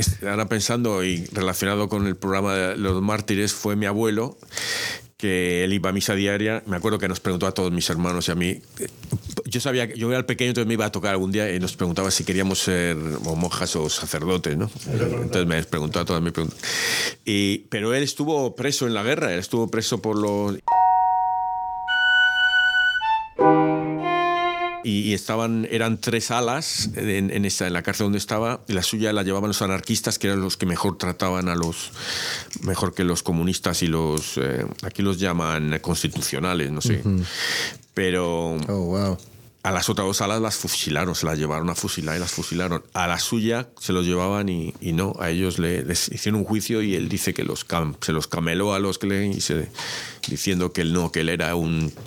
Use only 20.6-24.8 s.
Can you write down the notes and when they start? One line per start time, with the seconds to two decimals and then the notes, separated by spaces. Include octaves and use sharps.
20.68 F#5 A#5
21.87 F#6
23.00 A5
23.39 D#3 D#4 G4 B4
24.02 F4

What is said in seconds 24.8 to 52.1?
Y, estaban, eran tres alas en, en, esa, en la cárcel donde estaba, y la suya la llevaban los anarquistas, que eran los que mejor trataban a los. mejor que los comunistas y los. Eh, aquí los llaman constitucionales, no sé. Pero. Oh, wow a las otras dos alas las fusilaron, se las llevaron a fusilar y las fusilaron. A la suya se los llevaban y, no, a ellos le, les hicieron un juicio y él dice que los se los cameló a los que le diciendo que él no, que él era un,